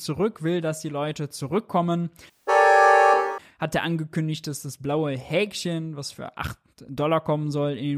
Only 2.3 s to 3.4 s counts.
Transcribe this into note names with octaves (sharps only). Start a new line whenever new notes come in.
G4 A4 A#4 C#5 D5 G#5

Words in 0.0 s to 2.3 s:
zurück, will, dass die Leute zurückkommen,